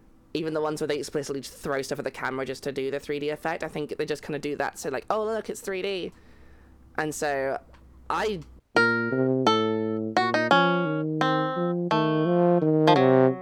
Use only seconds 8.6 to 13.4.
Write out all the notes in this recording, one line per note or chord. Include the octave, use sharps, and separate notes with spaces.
A#2 A#4
C3
A2 A4
A#2 F#4
D#4
F3 C#4
D#3
C4
F3
D#3 A3
F3
D#3
F3
C3 F#3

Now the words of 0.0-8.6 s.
Even the ones where they explicitly just throw stuff at the camera just to do the 3D effect, I think they just kind of do that. So, like, oh, look, it's 3D. And so I